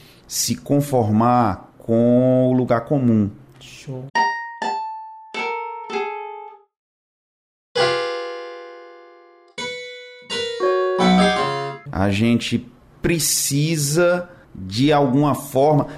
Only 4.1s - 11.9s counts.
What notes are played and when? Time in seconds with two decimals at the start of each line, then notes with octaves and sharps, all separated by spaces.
4.15 A#5
4.62 A5
5.34 A4 A#4
5.90 G#4 A4
7.76 F4 G4 G#4 B4
9.58 B4 C#7
10.30 A#4 B4 A#5
10.60 F#4 C#5
10.99 B1 A4 B4 F#5 G5 B5
11.18 D#4 G4 G#5 E6 G#6 C7
11.36 C#3 F4